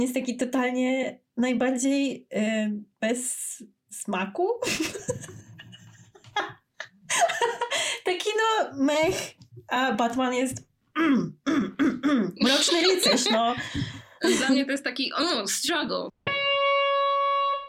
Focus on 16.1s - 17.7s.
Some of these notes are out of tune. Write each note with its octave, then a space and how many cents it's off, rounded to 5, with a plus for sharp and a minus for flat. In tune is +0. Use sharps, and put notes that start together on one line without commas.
C#5 +15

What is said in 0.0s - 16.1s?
jest taki totalnie najbardziej yy, bez smaku. taki no mech, a Batman jest mm, mm, mm, mm, mroczny rycerz, no. Dla mnie to jest taki struggle,